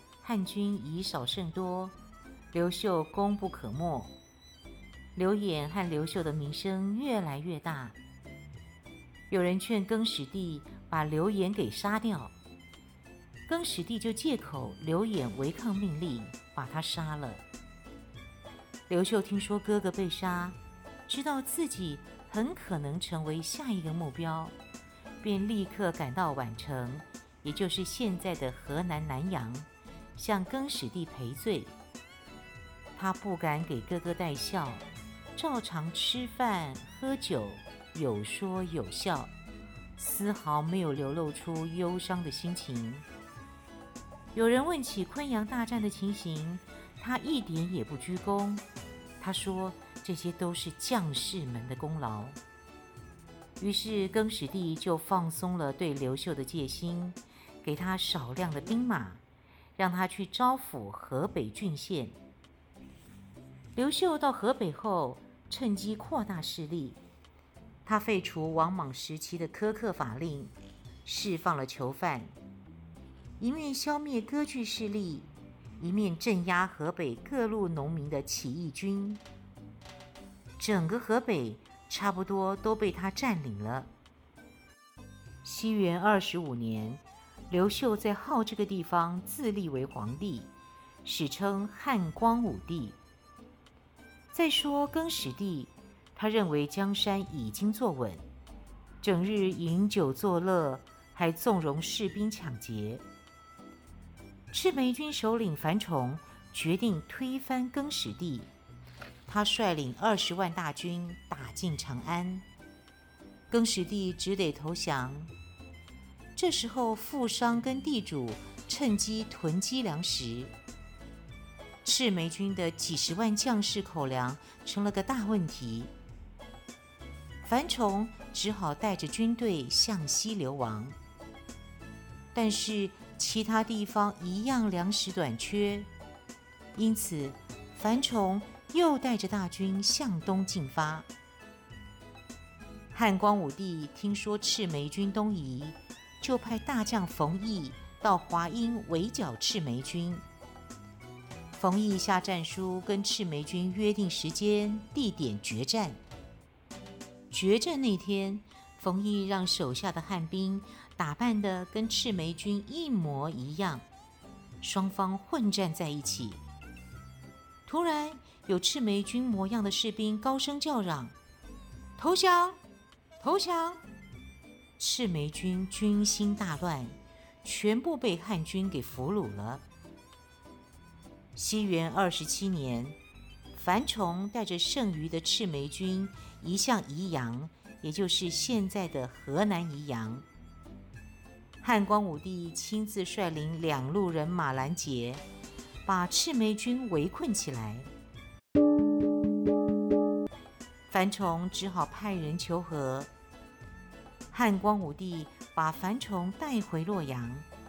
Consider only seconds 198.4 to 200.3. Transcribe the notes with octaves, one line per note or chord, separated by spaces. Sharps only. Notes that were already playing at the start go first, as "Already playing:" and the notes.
D4 G#4 D5
G#3
D4 G#4 D5
G#3
D4 G#4 D5
G#3
D4 G#4 D5